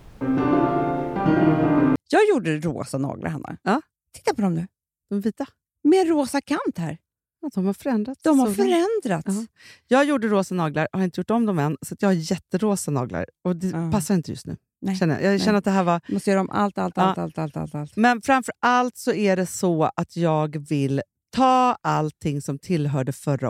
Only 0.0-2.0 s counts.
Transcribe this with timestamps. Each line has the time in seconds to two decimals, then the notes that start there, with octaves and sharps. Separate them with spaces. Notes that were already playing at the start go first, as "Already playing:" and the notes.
0.21 C3 C4
0.37 D3 D4
0.53 F3 F4
1.15 G3 G4
1.26 D#3 D#4
1.36 F3 F4
1.46 D#3 D#4
1.62 D3 D4
1.77 C3 C4